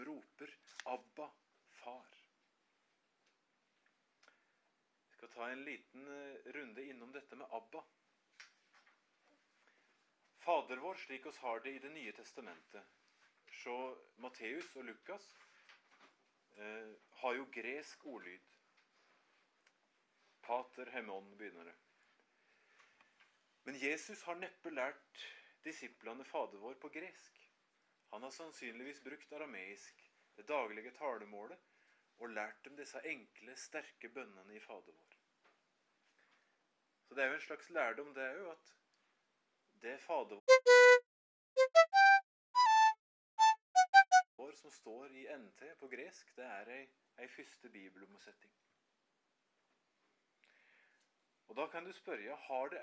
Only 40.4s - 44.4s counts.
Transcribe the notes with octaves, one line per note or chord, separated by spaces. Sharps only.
C5
B4
C5
E5
G5
B5
A5
A5
F#5
G5
F#5